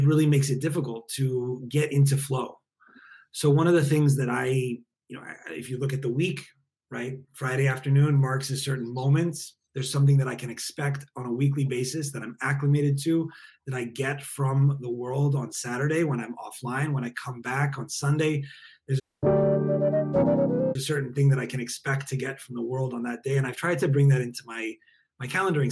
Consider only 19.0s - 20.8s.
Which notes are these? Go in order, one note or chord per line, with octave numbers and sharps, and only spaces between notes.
D3 F#3 A3 D4 G4 D5
D5
D5
D#5
C3 E3 G3 A#3 D4 C#5
D5
C#5
B4
C5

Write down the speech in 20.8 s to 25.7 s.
a certain thing that I can expect to get from the world on that day, and I've tried to bring that into my my calendaring